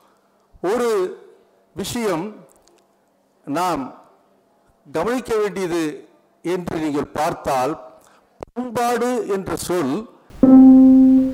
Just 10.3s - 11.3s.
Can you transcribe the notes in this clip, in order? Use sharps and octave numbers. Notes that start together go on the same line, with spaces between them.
C4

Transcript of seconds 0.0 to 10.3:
ஒரு விஷயம் நாம் கவனிக்க வேண்டியது என்று நீங்கள் பார்த்தால் பண்பாடு என்ற சொல்